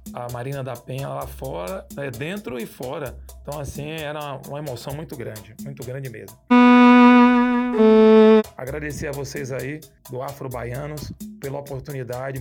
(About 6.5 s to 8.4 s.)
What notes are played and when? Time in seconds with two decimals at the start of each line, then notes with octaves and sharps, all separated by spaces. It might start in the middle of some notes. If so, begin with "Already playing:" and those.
Already playing: B3
7.75 A3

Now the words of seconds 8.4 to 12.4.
Agradecer a vocês aí do Afro Baianos pela oportunidade.